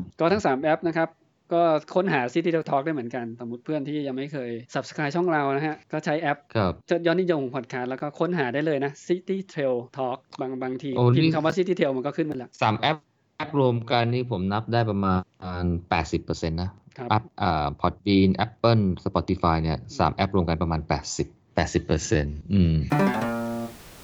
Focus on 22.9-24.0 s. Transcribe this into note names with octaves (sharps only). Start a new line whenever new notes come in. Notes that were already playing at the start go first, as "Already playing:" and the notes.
D3
G3
B2
A2
A#2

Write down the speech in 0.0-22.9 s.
ก็ทั้ง3แอปนะครับ ก็ ค้นหา City Talk ได้เหมือนกัน สมมติเพื่อนที่ยังไม่เคย Subscribe ช่องเรานะฮะ ก็ใช้แอปครับ ยอดนิยมของพอดคาสต์แล้วก็ค้นหาได้เลยนะ City Trail Talk บางบางทีโอ้นี่พิมนี่พ์คำว่า City Trail มันก็ขึ้นมาแล้วสามแอป แอปรวมกันนี่ผมนับได้ประมา ณแปดสิบเปอร์เซ็นต์นะครับแอปอ่า Podbean Apple Spotify เนี่ยสามแอปรวมกันประมาณแปดสิบแปดสิบเปอร์เซ็นต์อืม